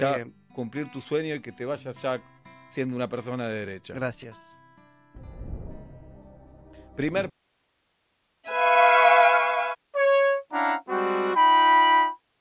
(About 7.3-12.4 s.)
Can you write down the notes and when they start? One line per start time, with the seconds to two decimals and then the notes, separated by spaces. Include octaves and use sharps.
8.49 B4 E5 F5 G#5 C#6
9.96 C#5
10.52 C#4 D4 E4 F5 F#5 A#5
10.89 G3 G#3 C4 F#4
11.35 D#4 F4 G5 B5